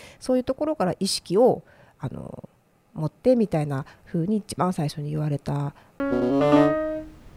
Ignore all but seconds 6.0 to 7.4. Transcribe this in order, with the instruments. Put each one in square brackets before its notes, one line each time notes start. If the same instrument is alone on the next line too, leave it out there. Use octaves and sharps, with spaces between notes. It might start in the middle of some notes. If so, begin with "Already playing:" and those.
Already playing: [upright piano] C#4
[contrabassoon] B2
B2
C#3
[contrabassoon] D3 [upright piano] D4
[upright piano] D4
D#4